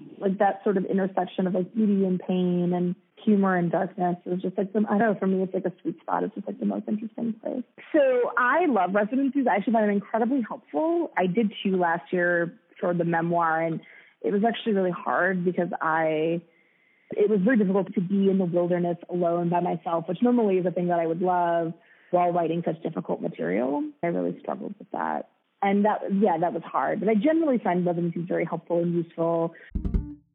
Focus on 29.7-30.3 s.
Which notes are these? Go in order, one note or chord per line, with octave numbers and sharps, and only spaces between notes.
D#4
A#3
D4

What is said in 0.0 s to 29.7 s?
like that sort of intersection of like beauty and pain and humor and darkness is just like some, I don't know, for me, it's like a sweet spot. It's just like the most interesting place. So I love residencies. I actually find them incredibly helpful. I did two last year for the memoir and it was actually really hard because I it was very difficult to be in the wilderness alone by myself, which normally is a thing that I would love while writing such difficult material. I really struggled with that. And that, yeah, that was hard. But I generally find residencies very helpful and useful,